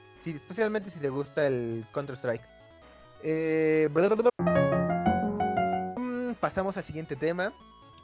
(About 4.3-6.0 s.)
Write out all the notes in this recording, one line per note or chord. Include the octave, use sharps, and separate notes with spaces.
F2
D#5
C#3 C#5
F2 D#5
F2 F5
F#1 F#5
G#3
F#2 F#5
F#2 F5
F#5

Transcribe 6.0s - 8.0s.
pasamos al siguiente tema.